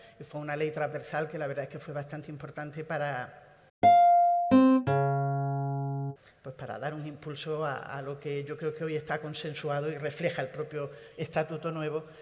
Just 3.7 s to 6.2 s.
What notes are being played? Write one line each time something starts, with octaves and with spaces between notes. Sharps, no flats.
F5
C4
C#3